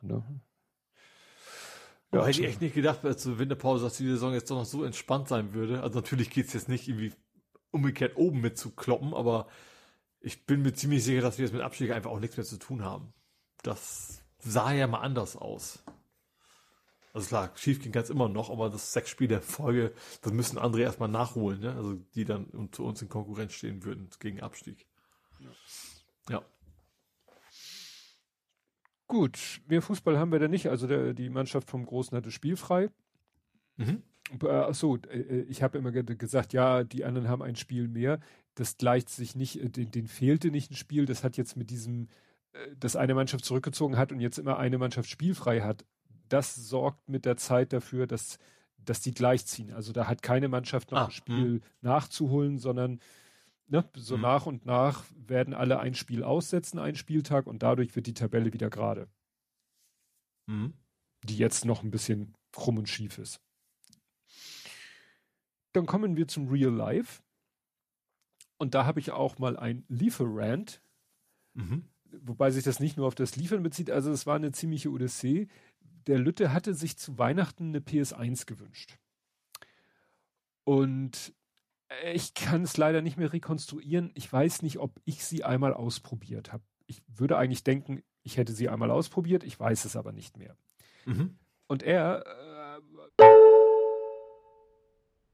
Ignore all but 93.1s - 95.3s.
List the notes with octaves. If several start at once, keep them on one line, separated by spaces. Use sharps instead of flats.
A4 C#5 A5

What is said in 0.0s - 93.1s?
Ne? Ja, Ja, hätte ich echt nicht gedacht, als zur Winterpause, dass die Saison jetzt doch noch so entspannt sein würde. Also natürlich geht's jetzt nicht irgendwie umgekehrt oben mit zu kloppen, aber ich bin mir ziemlich sicher, dass wir jetzt mit Abstieg einfach auch nichts mehr zu tun haben. Das sah ja mal anders aus. Also klar, schief ging ganz immer noch, aber das sechs Spiele in Folge, das müssen andere erstmal nachholen, ne? Also die dann zu uns in Konkurrenz stehen würden gegen Abstieg. Ja. Gut, mehr Fußball haben wir da nicht. Also der, die Mannschaft vom Großen hatte spielfrei. Mhm. Äh, ach so, äh, ich habe immer ge gesagt, ja, die anderen haben ein Spiel mehr. Das gleicht sich nicht, äh, den, den fehlte nicht ein Spiel. Das hat jetzt mit diesem, äh, dass eine Mannschaft zurückgezogen hat und jetzt immer eine Mannschaft spielfrei hat. Das sorgt mit der Zeit dafür, dass, dass die gleichziehen. Also da hat keine Mannschaft noch Ah, ein Spiel nachzuholen, sondern ne, so Mhm. nach und nach werden alle ein Spiel aussetzen, einen Spieltag und dadurch wird die Tabelle wieder gerade, Mhm. die jetzt noch ein bisschen krumm und schief ist. Dann kommen wir zum Real Life. Und da habe ich auch mal ein Lieferant, Mhm. Wobei sich das nicht nur auf das Liefern bezieht, also es war eine ziemliche Odyssee. Der Lütte hatte sich zu Weihnachten eine PS1 gewünscht. Und ich kann es leider nicht mehr rekonstruieren. Ich weiß nicht, ob ich sie einmal ausprobiert habe. Ich würde eigentlich denken, ich hätte sie einmal ausprobiert, ich weiß es aber nicht mehr. Mhm. Und er, äh,